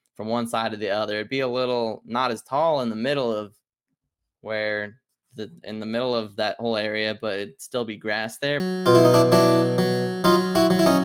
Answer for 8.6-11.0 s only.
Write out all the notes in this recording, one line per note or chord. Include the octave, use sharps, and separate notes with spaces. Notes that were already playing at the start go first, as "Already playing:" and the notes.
Already playing: F#3
B2 F4
E4
D#4
D4 E4
F#3 D4 E4
F#3
F#3 D#4 F4
E4 F#4
F#3
E4
C#4 D#4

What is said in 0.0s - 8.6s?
from one side to the other. It'd be a little not as tall in the middle of where the in the middle of that whole area, but it'd still be grass there.